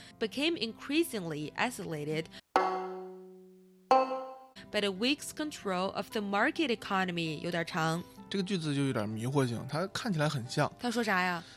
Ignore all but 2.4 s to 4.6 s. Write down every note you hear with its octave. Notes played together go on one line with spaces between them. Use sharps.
F#3
C4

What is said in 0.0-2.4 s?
became increasingly isolated